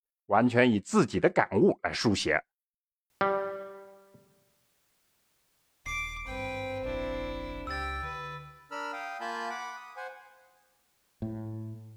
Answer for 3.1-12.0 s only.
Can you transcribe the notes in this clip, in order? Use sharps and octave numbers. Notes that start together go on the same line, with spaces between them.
G3
D#1 D6 C7 D7
G#1 G2 C4 B4 G5
F1 A#1 D4 E4
C#2 G4 G5 E6 A6
D3 B4
D4 A#4 B5 E6 F6
F5 G5 D#6
A#3 F4 G#5 A5 B5 G6
F#5 B5 D6
D#6
C5 F#5 G#5
A2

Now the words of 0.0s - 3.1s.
完全以自己的感悟来书写，